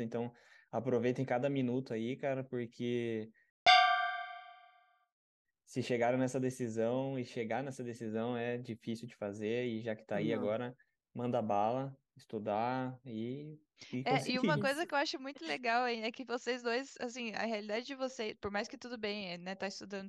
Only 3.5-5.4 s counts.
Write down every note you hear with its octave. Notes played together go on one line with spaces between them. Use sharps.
F5 F#5 D6 G6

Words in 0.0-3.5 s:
Então, aproveitem cada minuto aí, cara, porque